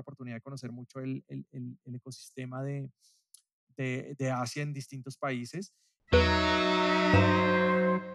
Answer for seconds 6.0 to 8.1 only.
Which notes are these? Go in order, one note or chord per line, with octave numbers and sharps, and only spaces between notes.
E2 F#3 D#4 B4 E5
G2 C5 E7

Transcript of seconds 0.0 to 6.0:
oportunidad de conocer mucho el, el, el, ecosistema de, de, de, Asia en distintos países.